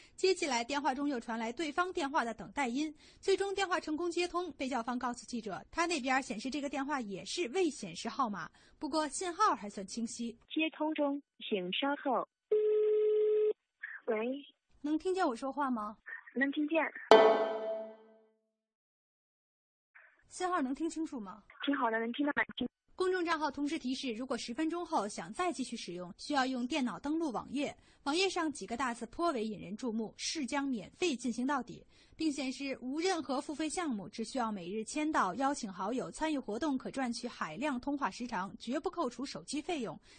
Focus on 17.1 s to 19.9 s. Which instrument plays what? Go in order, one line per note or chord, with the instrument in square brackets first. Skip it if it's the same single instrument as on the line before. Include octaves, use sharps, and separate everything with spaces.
[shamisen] A3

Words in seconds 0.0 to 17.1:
接起来，电话中又传来对方电话的等待音。最终电话成功接通，被叫方告诉记者，他那边显示这个电话也是未显示号码，不过信号还算清晰。接通中，请稍后。喂，能听见我说话吗？能听见。